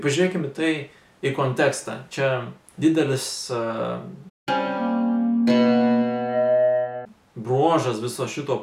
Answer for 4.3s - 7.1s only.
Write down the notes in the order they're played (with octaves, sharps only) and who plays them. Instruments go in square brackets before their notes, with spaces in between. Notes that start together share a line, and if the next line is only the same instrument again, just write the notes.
[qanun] G3 C4 C#4 [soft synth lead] G#5
[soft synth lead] A#3
[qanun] B2 F#4
[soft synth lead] D#5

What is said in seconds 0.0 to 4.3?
pažiūrėkime tai į kontekstą. Čia didelis uh,